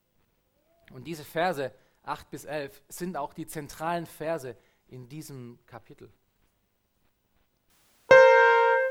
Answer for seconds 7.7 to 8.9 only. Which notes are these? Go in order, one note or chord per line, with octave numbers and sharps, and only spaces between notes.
A#4 C5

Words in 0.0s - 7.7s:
Und diese Verse 8 bis 11 sind auch die zentralen Verse in diesem Kapitel.